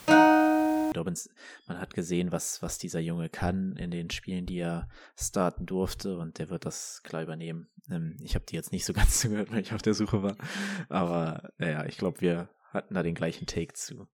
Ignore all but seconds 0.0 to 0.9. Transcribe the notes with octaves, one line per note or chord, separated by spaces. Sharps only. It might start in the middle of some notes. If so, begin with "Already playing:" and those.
D#4 F#5